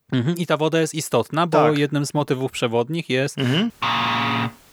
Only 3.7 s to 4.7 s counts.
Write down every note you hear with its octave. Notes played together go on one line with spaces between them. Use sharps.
A#2 C#3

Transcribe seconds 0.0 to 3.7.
Mhm. I ta woda jest istotna, bo Tak. jednym z motywów przewodnich jest Mhm.